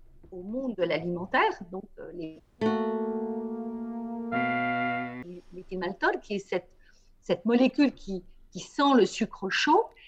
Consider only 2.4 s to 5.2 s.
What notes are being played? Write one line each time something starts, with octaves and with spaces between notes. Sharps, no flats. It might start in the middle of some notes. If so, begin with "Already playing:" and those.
A3 A#3 F#4
B2 F5